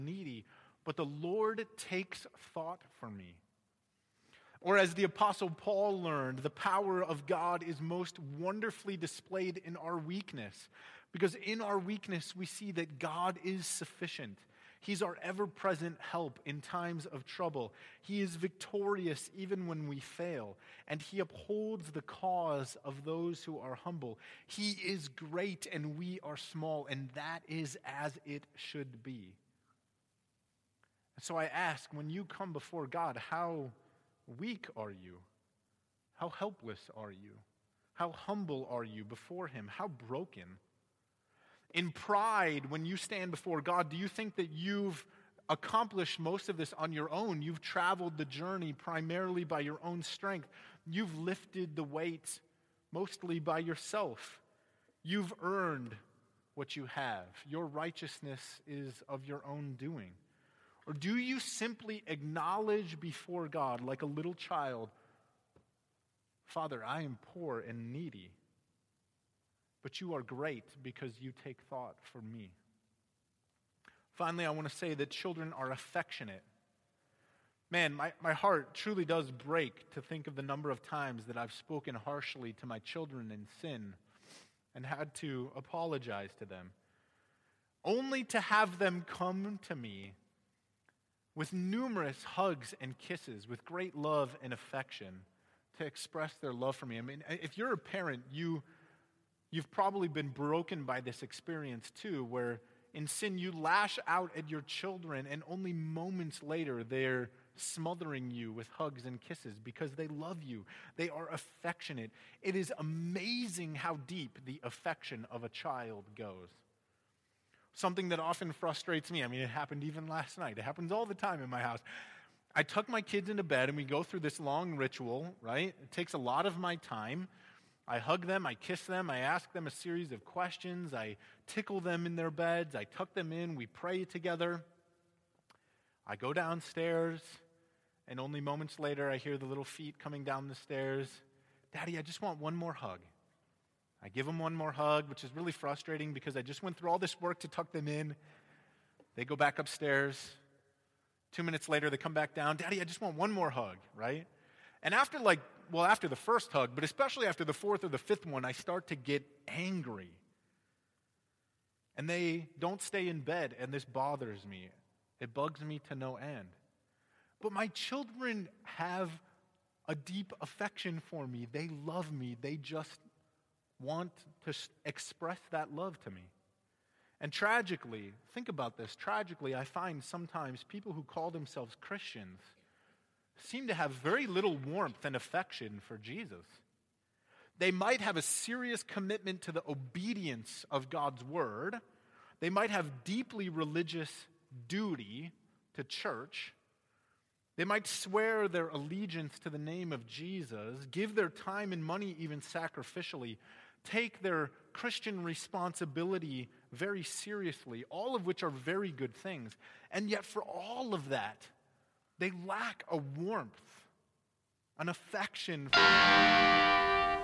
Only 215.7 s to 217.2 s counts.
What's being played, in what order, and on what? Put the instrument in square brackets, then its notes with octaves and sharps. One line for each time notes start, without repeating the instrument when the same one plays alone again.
[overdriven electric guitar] G4 F5